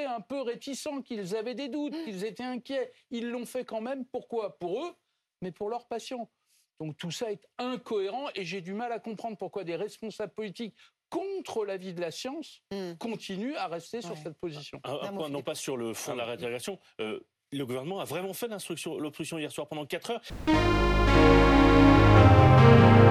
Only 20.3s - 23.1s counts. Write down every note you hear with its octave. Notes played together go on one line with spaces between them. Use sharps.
D#4
G#1 F4
G#1
G#1
C#4
D#3
G#1
D#3
D#3
G#2
F2 C4
C3 C4
C3 A#3
F3 C4